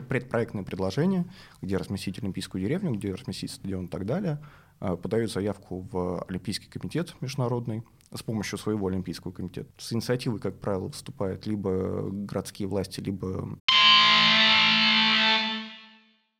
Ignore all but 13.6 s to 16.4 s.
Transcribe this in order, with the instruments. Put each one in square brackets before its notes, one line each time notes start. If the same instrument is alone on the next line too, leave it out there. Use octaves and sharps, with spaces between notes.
[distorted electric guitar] A3 C6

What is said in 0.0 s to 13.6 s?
предпроектные предложения, где разместить Олимпийскую деревню, где разместить стадион и так далее, э, подает заявку в Олимпийский комитет международный, с помощью своего Олимпийского комитета. С инициативой, как правило, выступают либо городские власти, либо